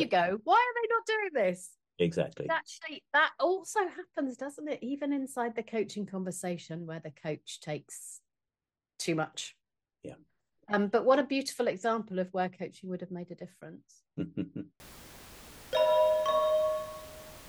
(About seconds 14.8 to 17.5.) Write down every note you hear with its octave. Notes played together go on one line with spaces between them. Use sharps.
C5 D#5 B5
D#5 C#6